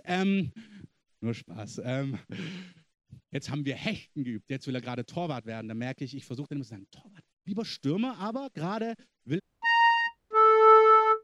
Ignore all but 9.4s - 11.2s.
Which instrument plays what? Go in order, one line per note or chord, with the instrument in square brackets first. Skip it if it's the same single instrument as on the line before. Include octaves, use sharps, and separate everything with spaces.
[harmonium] A#5
A4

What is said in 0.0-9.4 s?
Ähm, nur Spaß. Ähm, jetzt haben wir Hechten geübt. Jetzt will er gerade Torwart werden. Da merke ich, ich versuche dann immer zu sagen, Torwart, lieber Stürmer, aber gerade will